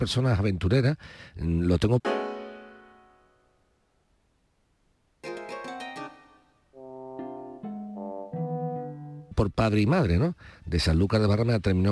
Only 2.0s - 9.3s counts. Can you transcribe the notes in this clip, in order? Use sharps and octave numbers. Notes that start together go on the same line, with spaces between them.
G#3 A3 B3 C#4 F#4 G#4
G#3 F4 A#4 C5
E5
A#4 C5 C#5
C4 F#5
D#5 G5 A#5
C#3 D4 D#4
C3
C4 D4 F4
G#3 A4 F#5
G2
D#3 E3 B3
D3